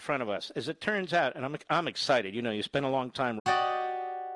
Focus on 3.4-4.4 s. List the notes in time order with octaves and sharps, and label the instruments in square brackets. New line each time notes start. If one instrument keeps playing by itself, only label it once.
[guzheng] F#4 G4 D5 D#5